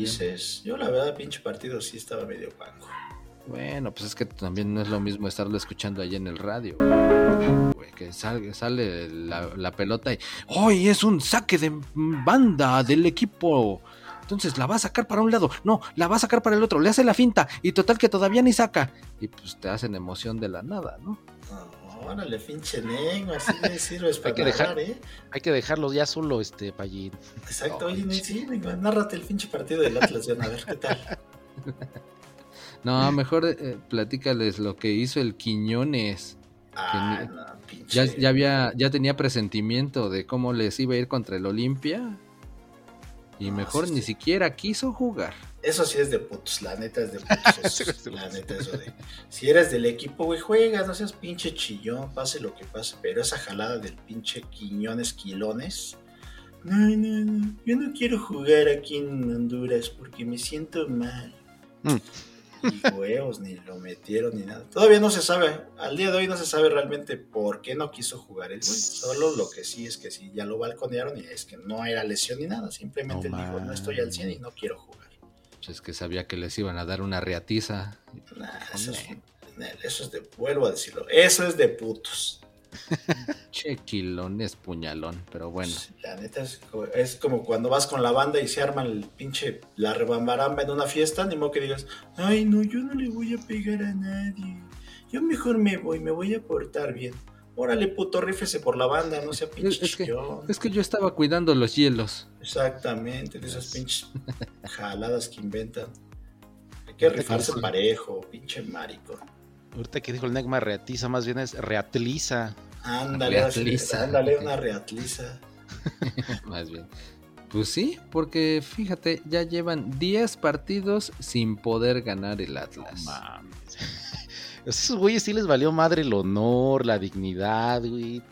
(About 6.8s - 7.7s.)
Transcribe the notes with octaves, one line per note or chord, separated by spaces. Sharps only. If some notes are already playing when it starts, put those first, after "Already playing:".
Already playing: G#3 C#4
E4
G#4
G#3
C#3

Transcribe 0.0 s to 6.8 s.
dices. Yo la verdad, pinche partido sí estaba medio pango. Bueno, pues es que también no es lo mismo estarlo escuchando ahí en el radio,